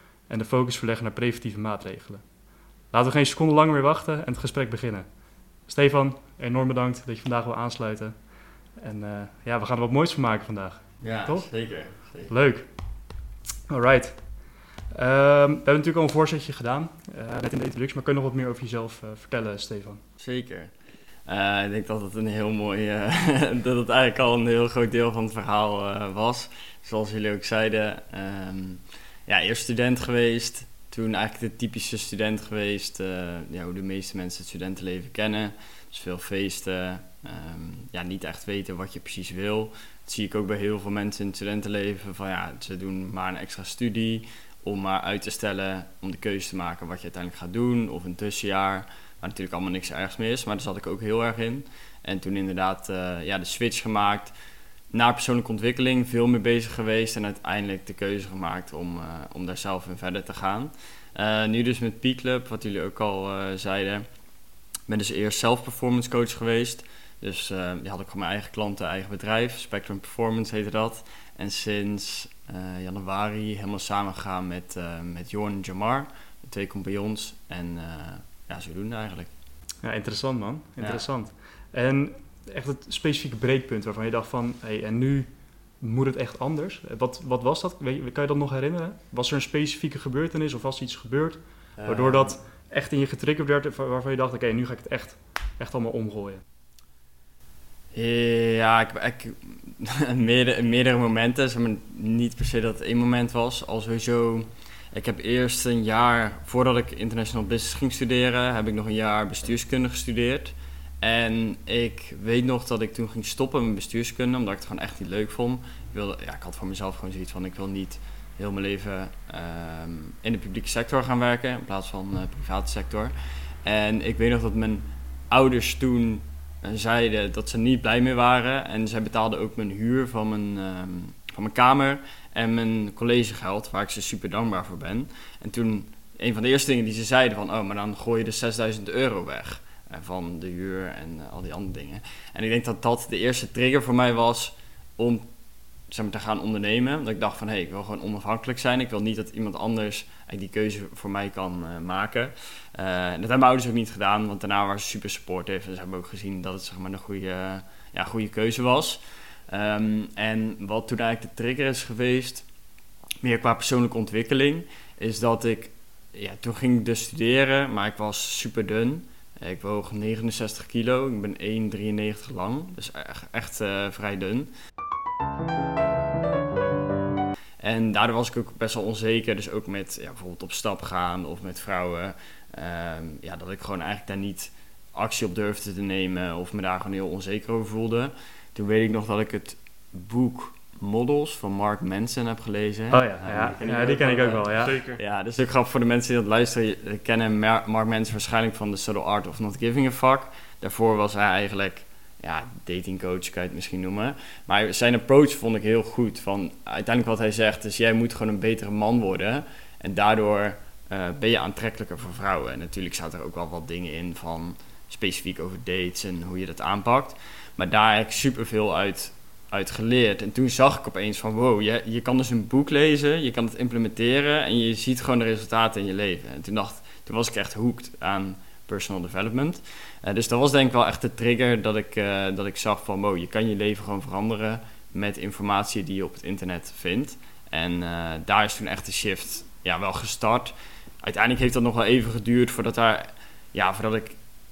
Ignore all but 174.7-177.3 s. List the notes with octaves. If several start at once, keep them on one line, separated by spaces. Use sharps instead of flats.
D6
C#6
B5
C#2 A5
E3
G5
C#3
C#2 E5
C#2
E3
D5
D3 C#5
G2 B4
C#5
D3
G2 D5
D3
F#5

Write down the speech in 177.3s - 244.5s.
En daardoor was ik ook best wel onzeker, dus ook met ja, bijvoorbeeld op stap gaan of met vrouwen. Ehm, ja, dat ik gewoon eigenlijk daar niet actie op durfde te nemen of me daar gewoon heel onzeker over voelde. Toen weet ik nog dat ik het boek Models van Mark Manson heb gelezen. Oh ja, ja, ja, die ken ik ook wel. Ja. Zeker. Ja, dat is ook grappig voor de mensen die dat luisteren. Je- kennen Mar- Mark Manson waarschijnlijk van The Subtle Art of Not Giving a Fuck. Daarvoor was hij eigenlijk ja, datingcoach, kan je het misschien noemen. Maar zijn approach vond ik heel goed. Van, uiteindelijk wat hij zegt is, jij moet gewoon een betere man worden. En daardoor eh, ben je aantrekkelijker voor vrouwen. En natuurlijk zaten er ook wel wat dingen in van specifiek over dates en hoe je dat aanpakt. Maar daar heb ik superveel uit, uit geleerd. En toen zag ik opeens van, wow, je, je kan dus een boek lezen, je kan het implementeren en je ziet gewoon de resultaten in je leven. En toen, dacht, toen was ik echt hooked aan personal development. Eh, dus dat was denk ik wel echt de trigger dat ik, eh, dat ik zag van, wow, je kan je leven gewoon veranderen met informatie die je op het internet vindt. En eh, daar is toen echt de shift ja, wel gestart. Uiteindelijk heeft dat nog wel even geduurd voordat, daar, ja, voordat ik